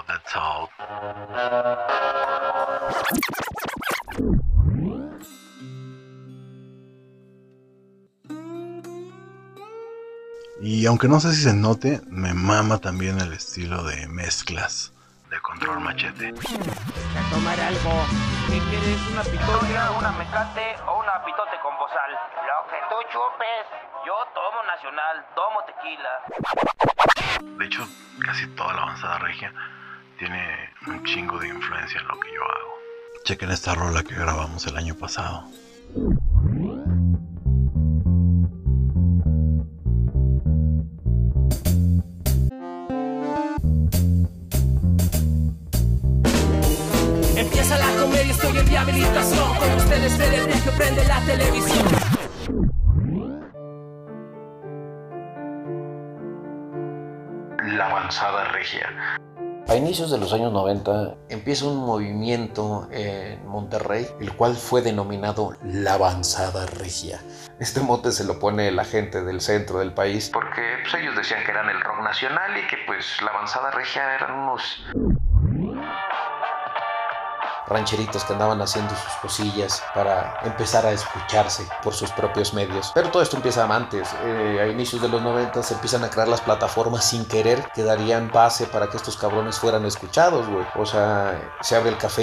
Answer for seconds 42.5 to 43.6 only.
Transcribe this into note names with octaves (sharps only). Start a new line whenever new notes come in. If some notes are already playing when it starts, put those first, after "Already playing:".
Already playing: C4
F3
D3 C4
D4
D#4